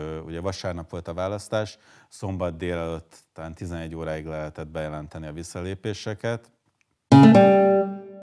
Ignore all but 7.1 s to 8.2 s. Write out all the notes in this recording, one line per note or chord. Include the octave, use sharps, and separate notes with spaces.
C#3
A3
G3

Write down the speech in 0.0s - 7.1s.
ugye vasárnap volt a választás, szombat délelőtt talán 11 óráig lehetett bejelenteni a visszalépéseket,